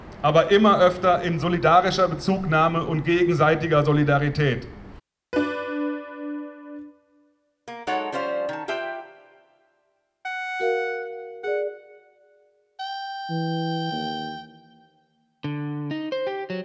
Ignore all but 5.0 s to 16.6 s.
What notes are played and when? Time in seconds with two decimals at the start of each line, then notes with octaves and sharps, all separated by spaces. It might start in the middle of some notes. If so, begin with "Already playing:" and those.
5.33 D4 B4
7.68 A#3
7.87 F#3 G#3 D#4 A4 C#5 F#5
8.12 F3 G3 C#4 C5 F5
8.49 D#3 A5
8.68 F4 G4 B4 E5 G5
10.25 F#5
10.60 F#4 A#4 F5
11.44 G#4 D5 F#5
12.80 G5
13.30 E3
13.92 D#2
15.44 D3
15.91 D#4
16.12 C5
16.27 G4
16.50 F#3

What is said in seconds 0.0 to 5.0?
aber immer öfter in solidarischer Bezugnahme und gegenseitiger Solidarität.